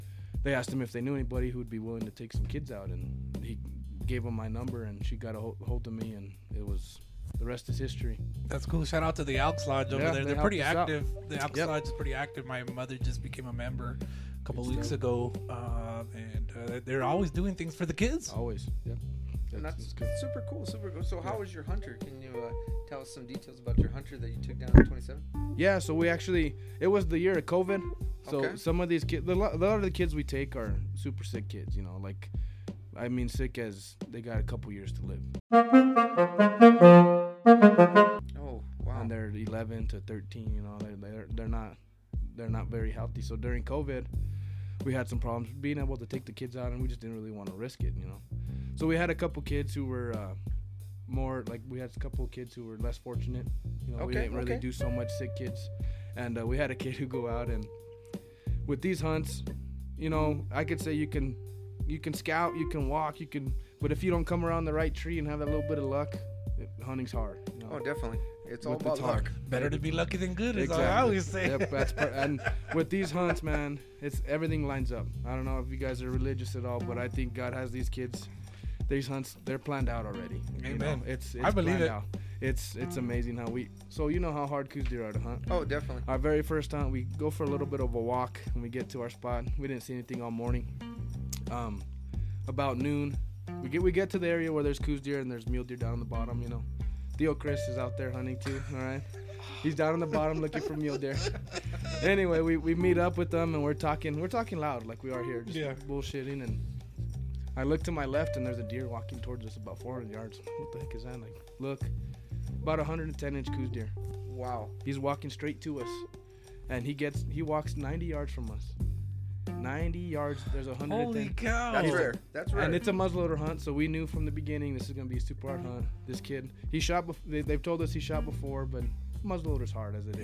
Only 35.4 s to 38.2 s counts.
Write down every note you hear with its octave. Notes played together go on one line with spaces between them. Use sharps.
A#3
C4
A#3
F3
G#3
A#3
F3
A#3
G#3
F3
G#3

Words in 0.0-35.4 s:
They asked him if they knew anybody who would be willing to take some kids out, and he gave them my number, and she got a hold of me, and it was the rest is history. That's cool. Shout out to the Elks Lodge over Yeah, there. they They're pretty helped us out. active. The Elks Yep. Lodge is pretty active. My mother just became a member a couple Good weeks stuff. ago, uh, and uh, they're always doing things for the kids. Always, yep. And That's- that's that's super cool, super cool. So, how was your hunter? Can you uh, tell us some details about your hunter that you took down at 27? Yeah, so we actually it was the year of COVID. So Okay. some of these kids, a lot of the kids we take are super sick kids. You know, like I mean, sick as they got a couple years to live,